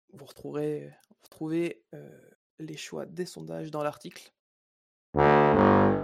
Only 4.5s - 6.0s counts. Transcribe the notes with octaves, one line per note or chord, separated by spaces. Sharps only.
D2
G1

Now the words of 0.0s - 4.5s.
Vous retrouverez, vous retrouvez euh, les choix des sondages dans l'article.